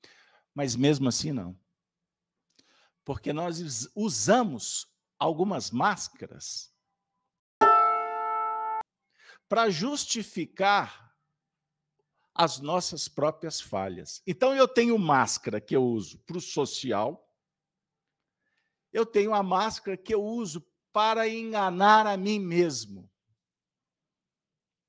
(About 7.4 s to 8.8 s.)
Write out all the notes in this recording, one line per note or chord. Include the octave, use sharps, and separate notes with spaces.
A4 F5